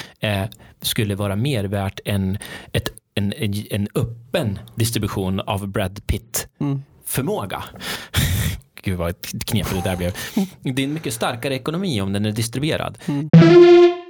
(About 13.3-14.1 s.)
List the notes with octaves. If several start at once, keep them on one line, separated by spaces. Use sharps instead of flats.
E3
E4
F4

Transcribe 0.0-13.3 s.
eh, skulle vara mer värt än ett, en, en, en öppen distribution av Brad Pitt Mm. förmåga. Gud vad knepigt det där blev. Det är en mycket starkare ekonomi om den är distribuerad Mm.